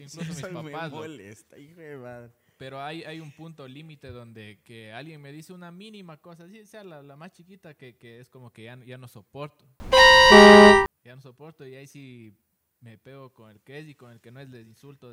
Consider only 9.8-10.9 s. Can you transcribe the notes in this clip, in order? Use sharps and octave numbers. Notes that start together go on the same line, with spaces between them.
C5 A#5 B5
G#3 G4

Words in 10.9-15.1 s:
Ya no soporto y ahí sí me pego con el que es y con el que no es, les insulto